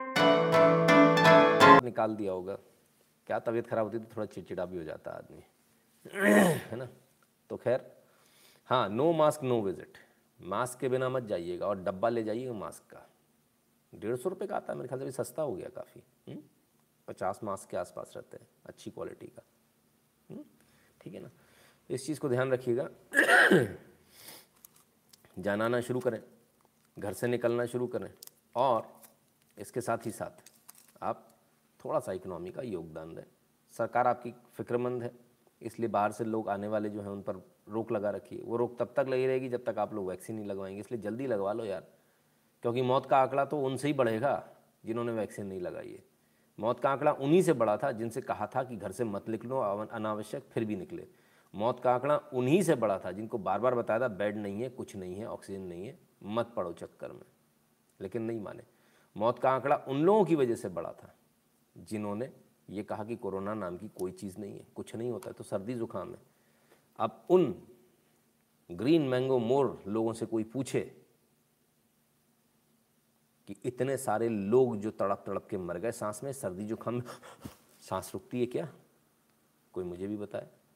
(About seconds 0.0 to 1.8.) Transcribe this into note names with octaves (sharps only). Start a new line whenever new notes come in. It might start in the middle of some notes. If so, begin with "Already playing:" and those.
Already playing: C4
E3 A3 D4 F#5
E3 A3 D4
E3 A3 D4
A5
E3 A3 D4 G#5
C#3 F3 G#3 C#4 A5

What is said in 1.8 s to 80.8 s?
निकाल दिया होगा। क्या तबीयत खराब होती तो थोड़ा चिड़चिड़ा भी हो जाता आदमी। है ना? तो खैर हाँ no mask no visit mask के बिना मत जाइएगा और डब्बा ले जाइएगा मास्क का। डेढ़ सौ रुपये का आता है, मेरे ख्याल से भी सस्ता हो गया काफ़ी। हम्म? पचास मास्क के आसपास रहते हैं, अच्छी क्वालिटी का। हम्म? ठीक है ना? इस चीज़ को ध्यान रखिएगा। जाना आना शुरू करें, घर से निकलना शुरू करें और इसके साथ ही साथ आप थोड़ा सा इकोनॉमी का योगदान दें। सरकार आपकी फिक्रमंद है, इसलिए बाहर से लोग आने वाले जो हैं उन पर रोक लगा रखी है वो रोक तब तक लगी रहेगी जब तक आप लोग वैक्सीन नहीं लगवाएँगे, इसलिए जल्दी लगवा लो यार। क्योंकि मौत का आंकड़ा तो उनसे ही बढ़ेगा, जिन्होंने वैक्सीन नहीं लगाई है। मौत का आंकड़ा उन्हीं से बड़ा था जिनसे कहा था कि घर से मत निकलो अनावश्यक, फिर भी निकले। मौत का आंकड़ा उन्हीं से बड़ा था जिनको बार बार बताया था, बेड नहीं है, कुछ नहीं है, ऑक्सीजन नहीं है, मत पड़ो चक्कर में। लेकिन नहीं माने। मौत का आंकड़ा उन लोगों की वजह से बड़ा था। जिन्होंने ये कहा कि कोरोना नाम की कोई चीज़ नहीं है, कुछ नहीं होता तो सर्दी ज़ुकाम है। अब उन ग्रीन मैंगो मोर लोगों से कोई पूछे कि इतने सारे लोग जो तड़प तड़प के मर गए सांस में, सर्दी जुकाम सांस रुकती है क्या? कोई मुझे भी बताए?